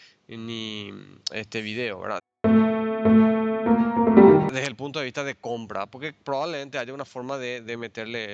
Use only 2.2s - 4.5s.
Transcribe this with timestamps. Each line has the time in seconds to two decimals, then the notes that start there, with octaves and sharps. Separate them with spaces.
2.44 A3
3.05 A3
3.66 A#3
3.96 A#3
4.07 A3
4.17 G3
4.27 D#3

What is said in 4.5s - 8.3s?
Desde el punto de vista de compra, porque probablemente haya una forma de, de meterle